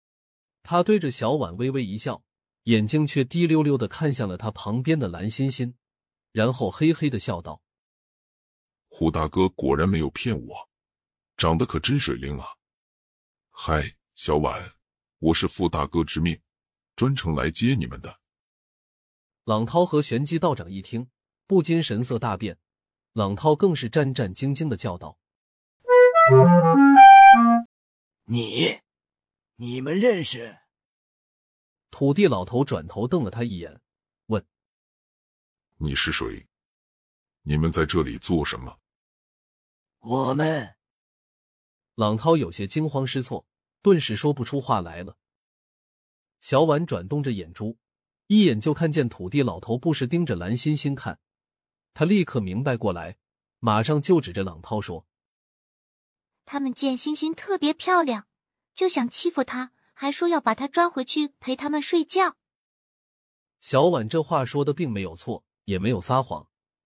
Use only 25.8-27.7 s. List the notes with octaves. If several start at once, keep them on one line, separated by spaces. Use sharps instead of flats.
B4
E5
C3
F3
E3
C#4
G5
A#3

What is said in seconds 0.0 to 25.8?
他对着小婉微微一笑。眼睛却滴溜溜的看向了他旁边的蓝欣欣，然后嘿嘿的笑道：“胡大哥果然没有骗我，长得可真水灵啊！嗨，小婉，我是傅大哥之命，专程来接你们的。”朗涛和玄机道长一听，不禁神色大变，朗涛更是战战兢兢的叫道